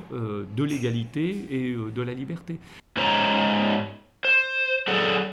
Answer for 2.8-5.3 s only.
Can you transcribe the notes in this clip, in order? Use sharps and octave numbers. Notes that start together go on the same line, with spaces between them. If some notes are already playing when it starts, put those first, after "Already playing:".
G#2 C#4 C5 C#5 A#5
C5
F#3 G#4 A4 D5 F#5